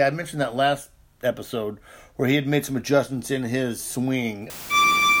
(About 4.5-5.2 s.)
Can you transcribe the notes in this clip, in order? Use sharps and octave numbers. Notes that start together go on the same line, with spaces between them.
D6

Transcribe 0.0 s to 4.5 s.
I mentioned that last episode where he had made some adjustments in his swing.